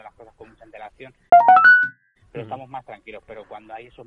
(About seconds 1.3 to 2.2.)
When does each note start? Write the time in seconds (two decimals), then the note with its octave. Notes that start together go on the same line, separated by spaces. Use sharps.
1.32 F5
1.40 A#5
1.48 F#5
1.56 E6
1.64 F#6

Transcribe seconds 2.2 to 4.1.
pero estamos más tranquilos. Pero cuando hay esos